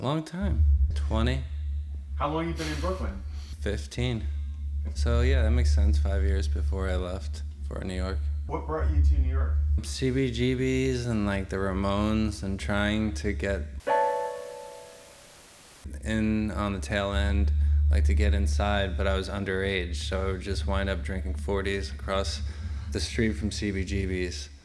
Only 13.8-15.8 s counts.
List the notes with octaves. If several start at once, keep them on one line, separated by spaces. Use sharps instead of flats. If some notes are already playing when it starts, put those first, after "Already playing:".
B4 C#5 D5 E5 G5 A5